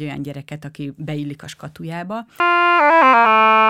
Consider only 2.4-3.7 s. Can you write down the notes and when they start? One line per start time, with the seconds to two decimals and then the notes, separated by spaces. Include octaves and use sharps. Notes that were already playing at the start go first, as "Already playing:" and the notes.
Already playing: F4
2.80 D4
2.90 E4
3.02 C4
3.14 A#3
3.25 A3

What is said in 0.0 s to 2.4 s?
olyan gyereket, aki beillik a skatujába,